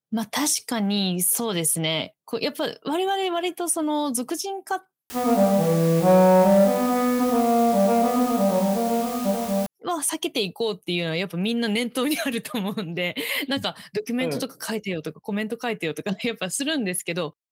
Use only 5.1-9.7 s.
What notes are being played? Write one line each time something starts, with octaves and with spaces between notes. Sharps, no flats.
B3
A#3
G3
G3
E3
F#3
G3
B3
B3
B3
A#3
G3
A#3
B3
B3
A#3
G3
F#3
G3
A#3
A#3
B3
G3
A#3
G3